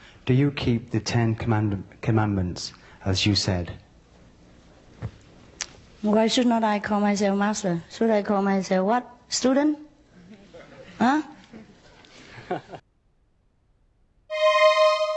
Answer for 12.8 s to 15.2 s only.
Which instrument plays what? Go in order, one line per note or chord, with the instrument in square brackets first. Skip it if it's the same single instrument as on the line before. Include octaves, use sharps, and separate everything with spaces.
[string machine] D#5 C6